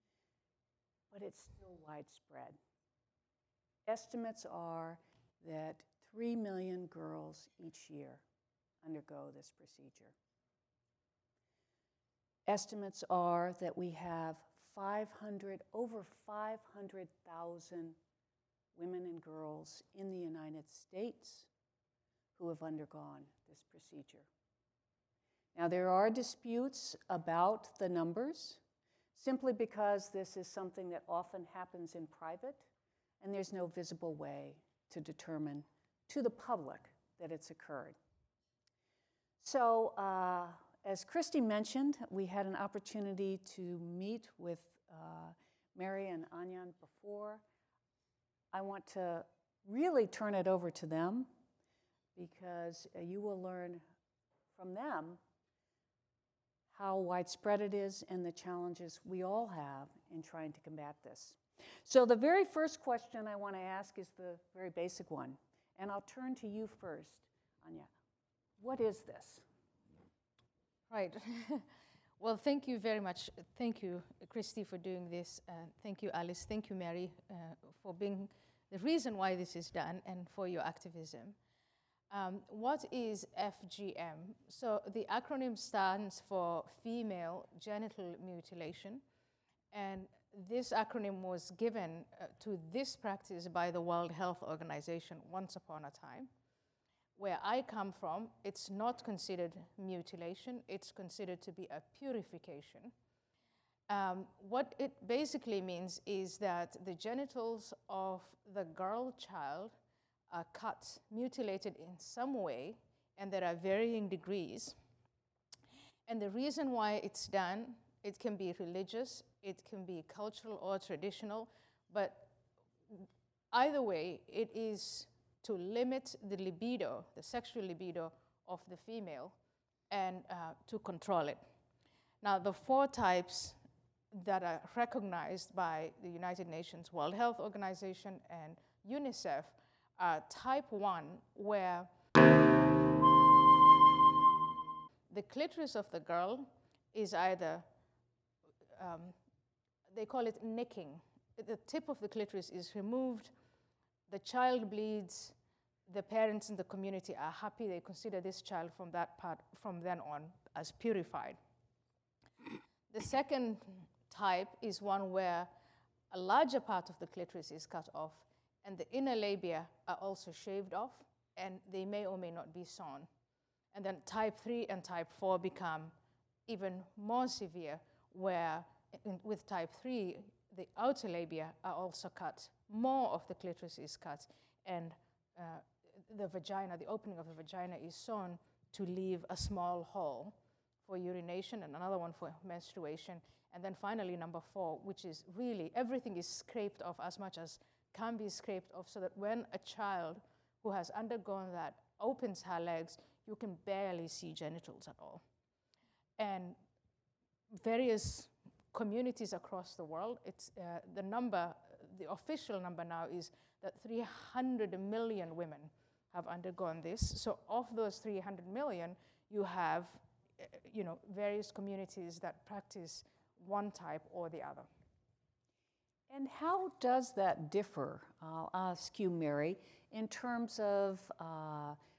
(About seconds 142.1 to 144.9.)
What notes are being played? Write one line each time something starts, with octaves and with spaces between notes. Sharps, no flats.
D#2 C3
C6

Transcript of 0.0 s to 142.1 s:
But it's still widespread. Estimates are that 3 million girls each year undergo this procedure. Estimates are that we have 500, over 500,000 women and girls in the United States who have undergone this procedure. Now, there are disputes about the numbers simply because this is something that often happens in private and there's no visible way to determine to the public that it's occurred. So, uh, as Christie mentioned, we had an opportunity to meet with uh, Mary and Ayaan before. I want to really turn it over to them because uh, you will learn from them how widespread it is and the challenges we all have in trying to combat this. So, the very first question I want to ask is the very basic one, and I'll turn to you first, Ayaan. What is this? Right. well, thank you very much. Thank you, Christie, for doing this. Uh, thank you, Alice. Thank you, Mary, uh, for being the reason why this is done and for your activism. Um, what is FGM? So the acronym stands for Female Genital Mutilation. And this acronym was given uh, to this practice by the World Health Organization once upon a time where I come from, it's not considered mutilation, it's considered to be a purification. Um, what it basically means is that the genitals of the girl child are cut, mutilated in some way, and there are varying degrees. And the reason why it's done, it can be religious, it can be cultural or traditional, but either way, it is to limit the libido, the sexual libido of the female, and uh, to control it. Now, the four types that are recognized by the United Nations World Health Organization and UNICEF are type 1, where